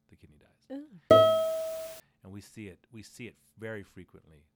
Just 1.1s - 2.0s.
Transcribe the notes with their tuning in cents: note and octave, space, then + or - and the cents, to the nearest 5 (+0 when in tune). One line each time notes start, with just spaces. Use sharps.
E5 -40